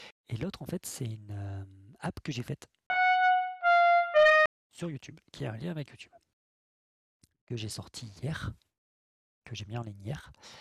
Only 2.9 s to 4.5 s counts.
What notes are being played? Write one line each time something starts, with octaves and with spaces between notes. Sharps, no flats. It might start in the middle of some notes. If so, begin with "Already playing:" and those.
Already playing: F#5
F5
D#5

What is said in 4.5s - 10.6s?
sur YouTube, qui a un lien avec YouTube, que j'ai sorti hier, que j'ai mis en ligne hier.